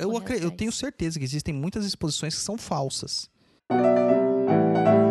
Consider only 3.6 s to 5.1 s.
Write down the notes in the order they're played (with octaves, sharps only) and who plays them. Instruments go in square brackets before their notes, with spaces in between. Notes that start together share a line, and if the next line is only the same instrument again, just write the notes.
[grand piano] B2 F#5
F#3 D5
E5
D5
C3 G3 E5
A2 E3 G3 F#5
F#5
A2 E5
G3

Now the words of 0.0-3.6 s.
Eu, eu tenho certeza que existem muitas exposições que são falsas.